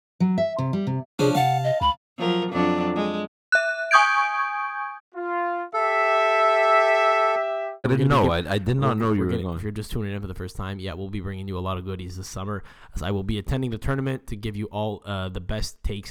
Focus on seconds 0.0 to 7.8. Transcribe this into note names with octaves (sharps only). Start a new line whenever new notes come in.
F#3
E5
C3
G3
C3
C3 F3 C#4 D4 G#4
C3 F5 F#5 A5
D#5
C#2 B5
F3 F#3 A#4
F2 F#3 D4
G#3
E5 F#6
G#5 C#6 D#6 G6 G#6 D7
F4
G4 A4 E5